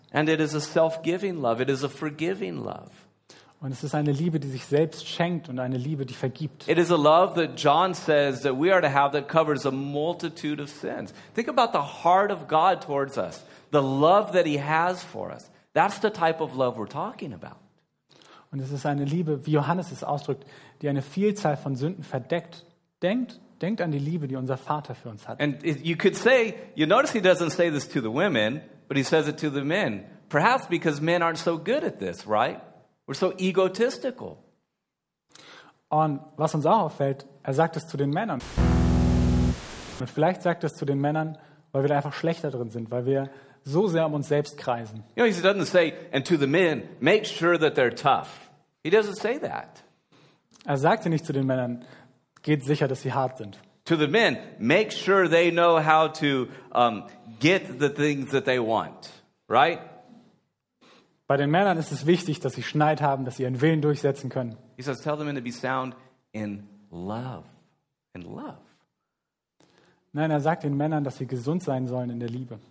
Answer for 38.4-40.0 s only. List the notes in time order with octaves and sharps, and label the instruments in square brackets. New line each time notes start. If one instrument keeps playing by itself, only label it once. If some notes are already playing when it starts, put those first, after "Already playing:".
[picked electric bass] B1 E2 B2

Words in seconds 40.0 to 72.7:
Und vielleicht sagt er es zu den Männern, weil wir da einfach schlechter drin sind, weil wir so sehr um uns selbst kreisen. You know, He doesn't say, and to the men, make sure that they're tough. He doesn't say that. Er sagte nicht zu den Männern, geht sicher, dass sie hart sind. To the men, make sure they know how to um, get the things that they want, right? Bei den Männern ist es wichtig, dass sie Schneid haben, dass sie ihren Willen durchsetzen können. He says, tell the men to be sound in love. In love. Nein, er sagt den Männern, dass sie gesund sein sollen in der Liebe.